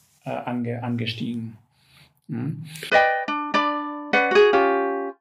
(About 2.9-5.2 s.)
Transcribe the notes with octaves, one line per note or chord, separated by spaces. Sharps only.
B4 D5 D#5 G5
D4
D4 D5 B5
C#4 B4 D5 F#5
F#4 G#4
C#4 F4 G4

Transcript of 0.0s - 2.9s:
äh, ange, angestiegen. Mhm.